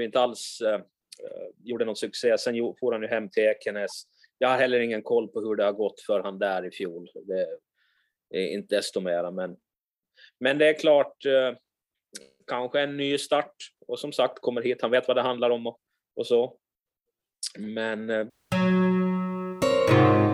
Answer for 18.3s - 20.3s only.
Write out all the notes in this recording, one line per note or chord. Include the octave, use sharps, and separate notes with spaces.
F#3
C4 A#4 C#5
G#2 C3 F4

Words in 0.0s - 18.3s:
inte alls eh, gjorde någon succé. Sen for han ju hem till Ekenäs. Jag har heller ingen koll på hur det har gått för han där i fjol. Det är inte desto mera, men, men det är klart, eh, kanske en ny start. Och som sagt, kommer hit, han vet vad det handlar om och, och så. Men eh,